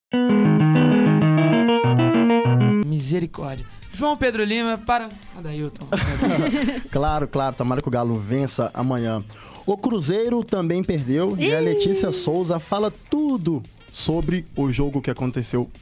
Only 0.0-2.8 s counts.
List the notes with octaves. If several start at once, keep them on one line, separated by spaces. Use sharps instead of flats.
B3
G#3
D#3
D#3
B3
G#3
D#3
D#3
E4
A#3
A#4
B2
E4
A#3
A#4
B2
G#3